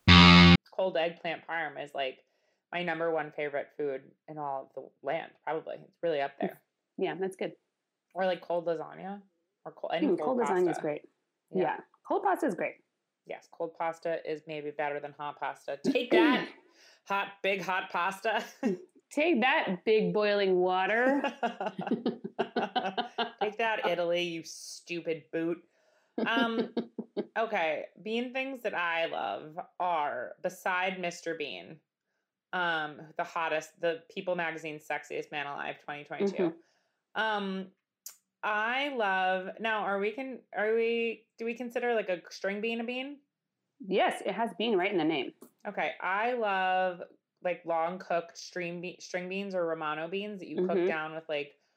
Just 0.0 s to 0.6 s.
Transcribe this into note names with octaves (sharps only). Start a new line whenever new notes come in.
F2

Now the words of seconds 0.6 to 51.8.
cold eggplant parm is like my number one favorite food in all of the land. Probably, it's really up there. Yeah, that's good. Or like cold lasagna, or cold any Mm, cold, cold lasagna is great. Yeah. cold pasta is great. Yes, cold pasta is maybe better than hot pasta. Take that, hot big hot pasta. Take that, big boiling water. Take that, Italy, you stupid boot. Um, okay, bean things that I love are beside Mr. Bean, um, the hottest, the People Magazine sexiest man alive, 2022. Mhm. Um, I love now. Are we can are we do we consider like a string bean a bean? yes, it has bean right in the name. Okay, I love like long cooked string be- string beans or romano beans that you cook Mhm. down with like